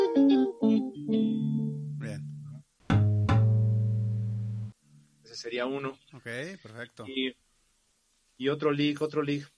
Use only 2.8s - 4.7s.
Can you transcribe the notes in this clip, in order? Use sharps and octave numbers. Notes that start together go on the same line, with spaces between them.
G#2
A2 G3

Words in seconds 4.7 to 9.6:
Ese sería uno. Ok, perfecto. Y, y otro league, otro league.